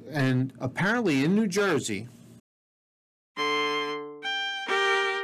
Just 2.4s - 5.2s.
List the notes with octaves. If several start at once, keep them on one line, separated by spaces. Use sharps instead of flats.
D3 C6
G5
G4 A#4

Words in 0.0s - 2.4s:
and apparently in New Jersey,